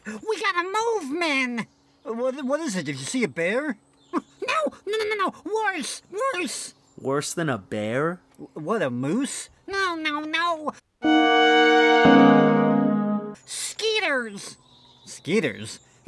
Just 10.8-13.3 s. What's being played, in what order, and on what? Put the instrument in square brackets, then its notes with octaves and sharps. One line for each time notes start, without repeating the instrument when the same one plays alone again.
[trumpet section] A#3 [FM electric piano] D#4 [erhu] F#5
[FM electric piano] D#3 B3 C#4 [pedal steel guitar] G#3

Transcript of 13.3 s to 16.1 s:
Skeeters. Skeeters?